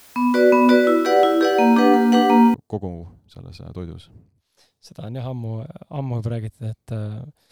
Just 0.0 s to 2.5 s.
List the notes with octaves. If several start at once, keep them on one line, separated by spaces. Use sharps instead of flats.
B3
F#4 B4 D5
B3
F#4 B4 D5
E4
G4 B4 D5 F#5
E4
G4 B4 D5 F#5
A#3
D4 G4 B4 F#5
A#3
D4 G4 B4 F#5
A#3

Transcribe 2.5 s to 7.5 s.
kogu selles äh, toidus. seda on jah ammu, ammu juba räägitud, et